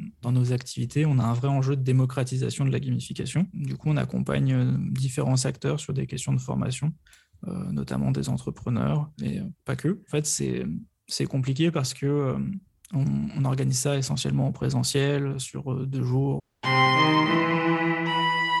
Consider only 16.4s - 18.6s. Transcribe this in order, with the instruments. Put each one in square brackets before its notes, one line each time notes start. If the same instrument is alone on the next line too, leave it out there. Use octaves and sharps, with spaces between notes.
[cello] C3 [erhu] C6
[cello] D#3
E3
[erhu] B5